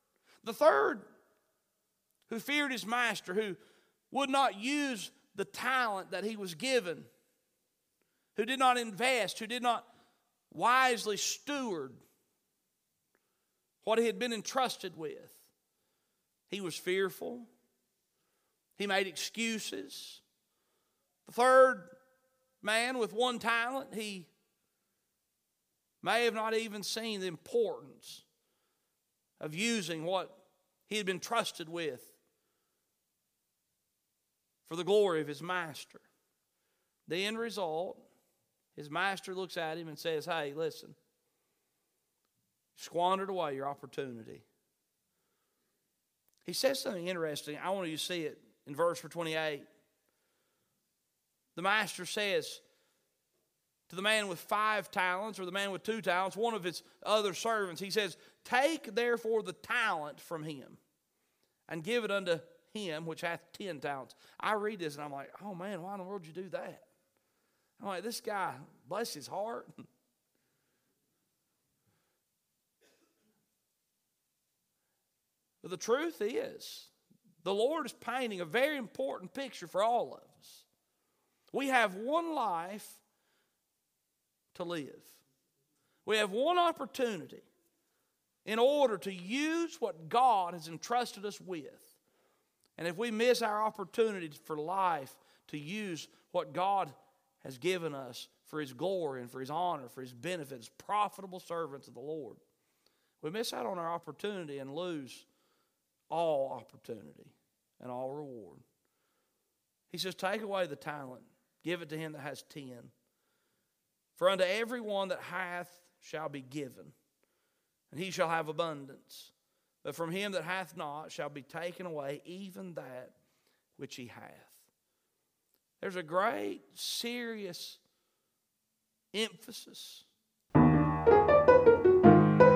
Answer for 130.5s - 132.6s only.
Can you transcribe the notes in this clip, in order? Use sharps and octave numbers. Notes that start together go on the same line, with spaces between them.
D#2 D#3 B3
D4
A#4
G#4
D5
B4
A#4
F#4
G#2 D#3 F4
B4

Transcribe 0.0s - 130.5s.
the third who feared his master, who would not use the talent that he was given, who did not invest, who did not wisely steward what he had been entrusted with. He was fearful. He made excuses. The third man with one talent, he may have not even seen the importance of using what he had been trusted with for the glory of his master. The end result, his master looks at him and says, Hey, listen, squandered away your opportunity. He says something interesting. I want you to see it in verse 28. The master says to the man with five talents or the man with two talents, one of his other servants, he says, Take therefore the talent from him and give it unto him which hath ten talents. I read this and I'm like, oh man, why in the world would you do that? I'm like, this guy, bless his heart. But the truth is, the Lord is painting a very important picture for all of us. We have one life to live, we have one opportunity in order to use what God has entrusted us with. And if we miss our opportunity for life to use what God has given us for His glory and for His honor, for His benefit, as profitable servants of the Lord, we miss out on our opportunity and lose all opportunity and all reward. He says, Take away the talent, give it to him that has ten. For unto every one that hath shall be given, and he shall have abundance. But from him that hath not shall be taken away even that which he hath. There's a great, serious emphasis